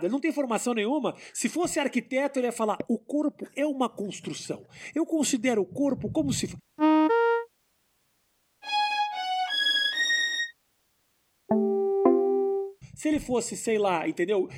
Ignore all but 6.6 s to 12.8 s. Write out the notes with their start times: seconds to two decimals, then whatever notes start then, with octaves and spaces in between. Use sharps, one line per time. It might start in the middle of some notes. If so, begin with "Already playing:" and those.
6.81 D#4
7.09 A#4
8.65 G#5
9.14 F#5
9.50 G#6
9.95 A#6
11.51 A3 G4
12.05 C4 F4